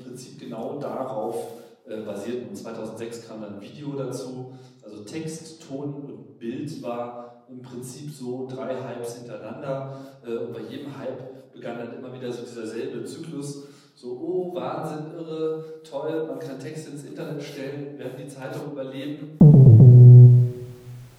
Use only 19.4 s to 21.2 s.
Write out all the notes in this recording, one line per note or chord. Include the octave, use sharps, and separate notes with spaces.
D3
C3
A2
B2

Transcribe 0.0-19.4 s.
Prinzip genau darauf äh, basierten. Und 2006 kam dann Video dazu. Also Text, Ton und Bild war im Prinzip so drei Hypes hintereinander. Äh, und bei jedem Hype begann dann immer wieder so dieser selbe Zyklus. So, oh, Wahnsinn, irre, toll, man kann Texte ins Internet stellen, werden die Zeitungen überleben?